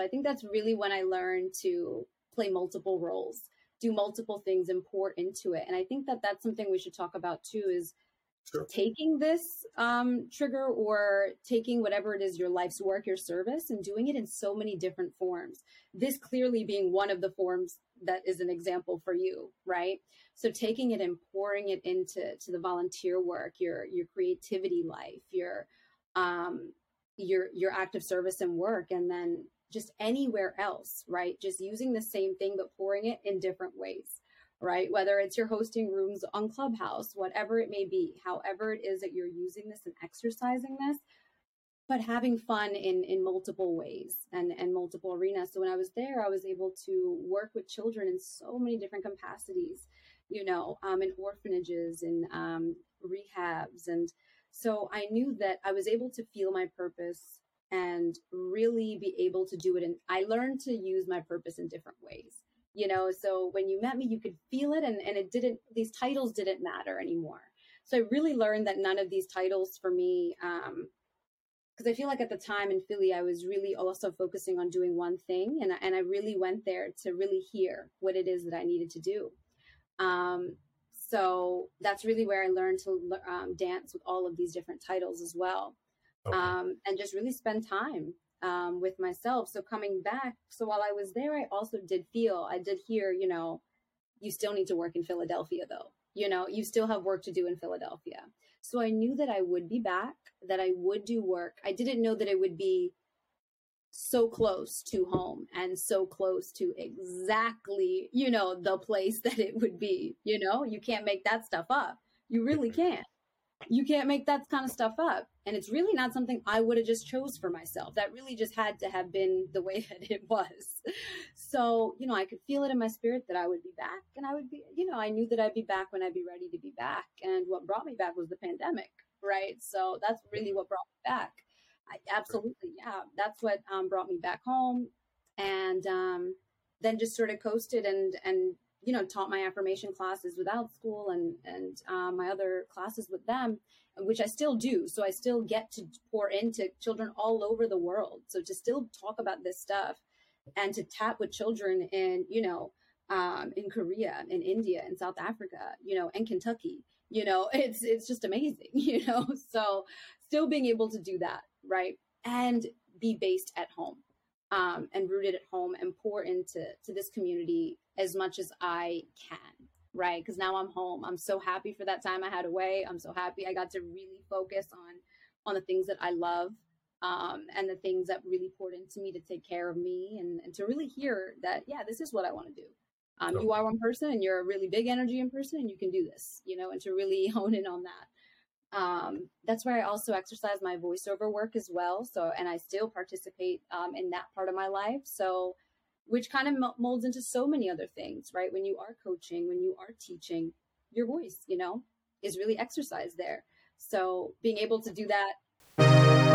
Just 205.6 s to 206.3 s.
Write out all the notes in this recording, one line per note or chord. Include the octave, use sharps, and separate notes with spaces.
C3 D#3 D#5